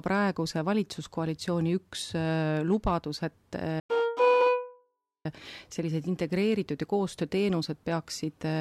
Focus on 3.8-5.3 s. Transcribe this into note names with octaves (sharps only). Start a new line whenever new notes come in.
A#4
B4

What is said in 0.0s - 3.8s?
ka praeguse valitsuskoalitsiooni üks äh, lubadus, et